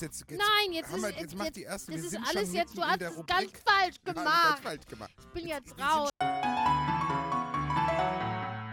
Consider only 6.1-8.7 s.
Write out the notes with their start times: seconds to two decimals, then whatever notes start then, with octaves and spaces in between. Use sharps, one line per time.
6.21 C#3 F#5
6.43 B3 G#5
6.57 A5
6.65 D2 B5
6.88 E3 A5
7.01 C#6
7.10 C#3 B5
7.32 B3 C#6
7.54 D2 C#6
7.70 B5
7.76 E3 A5
7.88 E5
7.99 F#3 F#5
8.20 A2
8.42 A2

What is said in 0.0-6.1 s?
jetzt, jetzt Nein, jetzt ist wir, jetzt, jetzt, macht die ersten. das wir ist alles jetzt, du hast es ganz falsch gemacht. ganz falsch gemacht. Ich bin jetzt wir raus.